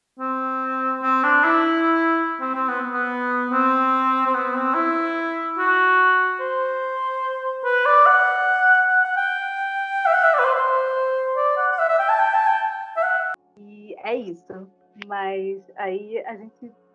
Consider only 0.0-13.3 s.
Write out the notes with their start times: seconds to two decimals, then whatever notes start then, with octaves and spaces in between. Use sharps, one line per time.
0.19 C4
1.02 C4
1.23 D4
1.44 E4
2.40 C4
2.54 C4
2.68 B3
2.90 B3
3.51 C4
4.26 C4
4.34 B3
4.54 C4
4.74 E4
5.58 F#4
6.40 C5
7.64 B4
7.86 D5
8.06 F#5
8.88 F#5
9.04 F#5
9.16 G5
10.06 E5
10.13 F#5
10.23 E5
10.34 D5
10.39 B4
10.44 C5
10.55 C5
11.36 D5
11.57 F#5
11.71 F#5
11.79 E5
11.89 E5
11.99 G5
12.09 A5
12.19 G5
12.34 A5
12.47 G5
12.96 E5
13.03 F#5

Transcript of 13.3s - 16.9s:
e é isso. Mas aí a gente